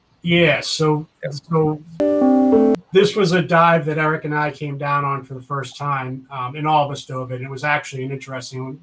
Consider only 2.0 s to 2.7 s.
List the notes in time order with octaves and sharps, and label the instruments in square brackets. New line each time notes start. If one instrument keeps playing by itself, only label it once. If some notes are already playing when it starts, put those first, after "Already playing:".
Already playing: [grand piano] D4 [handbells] G4
[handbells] C4
[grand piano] A3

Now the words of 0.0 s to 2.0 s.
Yeah, so Yep. so